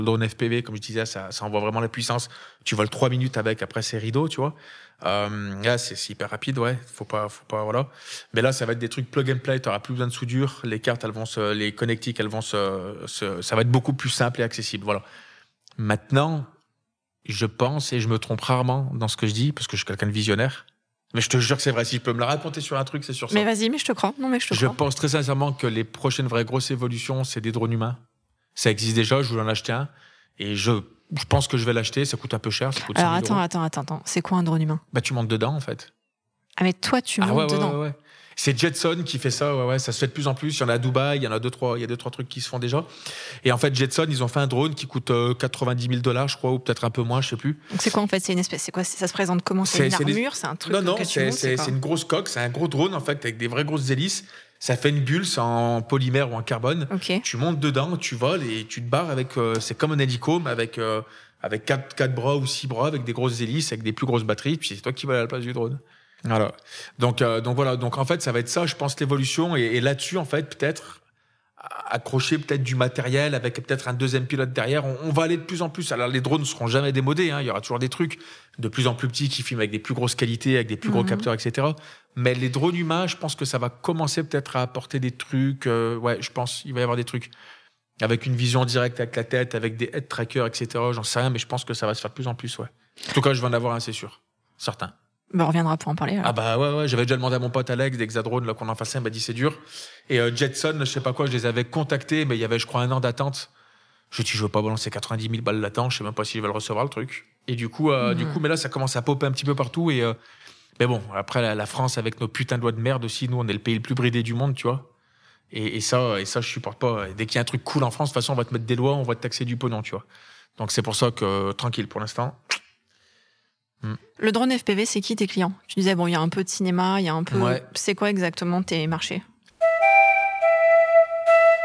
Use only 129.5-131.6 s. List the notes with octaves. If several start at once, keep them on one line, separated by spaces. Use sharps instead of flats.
E5
G5
E5
E5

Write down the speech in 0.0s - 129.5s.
le drone FPV, comme je disais, ça, ça envoie vraiment la puissance. Tu voles trois minutes avec, après, c'est rideau, tu vois. Euh, là, c'est hyper rapide, ouais. Faut pas, faut pas, voilà. Mais là, ça va être des trucs plug and play. T'auras plus besoin de soudure. Les cartes, elles vont se, les connectiques, elles vont se, se- ça va être beaucoup plus simple et accessible. Voilà. Maintenant, je pense et je me trompe rarement dans ce que je dis parce que je suis quelqu'un de visionnaire. Mais je te jure que c'est vrai. Si je peux me le raconter sur un truc, c'est sur ça. Mais vas-y, mais je te crois. Non, mais je te Je crois. pense très sincèrement que les prochaines vraies grosses évolutions, c'est des drones humains. Ça existe déjà. Je voulais en acheter un et je, je pense que je vais l'acheter. Ça coûte un peu cher. Ça coûte Alors 100 000 attends, attends, attends, attends. C'est quoi un drone humain? Bah, tu montes dedans en fait. Ah, mais toi, tu Ah montes ouais, dedans. ouais, ouais. C'est Jetson qui fait ça, ouais, ouais, ça se fait de plus en plus. Il y en a à Dubaï, il y en a deux, trois, il y a deux, trois trucs qui se font déjà. Et en fait, Jetson, ils ont fait un drone qui coûte euh, 90 000 dollars, je crois, ou peut-être un peu moins, je sais plus. Donc c'est quoi en fait? C'est une espèce. C'est quoi? Ça se présente comment? C'est une c'est des- armure? C'est un truc non, non, c'est une grosse coque, c'est un gros drone, en fait, avec des vraies grosses hélices. Ça fait une bulle, c'est en polymère ou en carbone. Ok. Tu montes dedans, tu voles et tu te barres avec, euh, c'est comme un hélico, mais avec, euh, avec quatre, quatre bras ou six bras, avec des grosses hélices, avec des plus grosses batteries, puis c'est toi qui vas à la place du drone. Voilà. Donc, euh, donc voilà. Donc en fait, ça va être ça, je pense, l'évolution. Et, et là-dessus, en fait, peut-être accrocher peut-être du matériel avec peut-être un deuxième pilote derrière. On, on va aller de plus en plus. Alors les drones ne seront jamais démodés. Hein. Il y aura toujours des trucs de plus en plus petits qui filment avec des plus grosses qualités, avec des plus gros Mhm. capteurs, etc. Mais les drones humains, je pense que ça va commencer peut-être à apporter des trucs. euh, ouais, je pense il va y avoir des trucs avec une vision directe avec la tête, avec des head trackers, etc. J'en sais rien, mais je pense que ça va se faire de plus en plus. Ouais. En tout cas, je vais en avoir un, c'est sûr, certain. Bah, on reviendra pour en parler. alors. Ah bah ouais, ouais j'avais déjà demandé à mon pote Alex d'Hexadrone là qu'on en fasse un, il m'a dit c'est dur. Et euh, Jetson, je sais pas quoi, je les avais contactés, mais il y avait je crois un an d'attente. Je dis je veux pas balancer 90 000 balles là-dedans, je sais même pas si je vais le recevoir le truc. Et du coup, euh, Mhm. du coup, mais là ça commence à popper un petit peu partout et euh, mais bon après la, la France avec nos putains de lois de merde aussi, nous on est le pays le plus bridé du monde, tu vois. Et, et ça, et ça je supporte pas. Et dès qu'il y a un truc cool en France, de toute façon on va te mettre des lois, on va te taxer du pognon, tu vois. Donc c'est pour ça que euh, tranquille pour l'instant. Le drone FPV, c'est qui tes clients? Tu disais bon, il y a un peu de cinéma, il y a un peu. Ouais. C'est quoi exactement tes marchés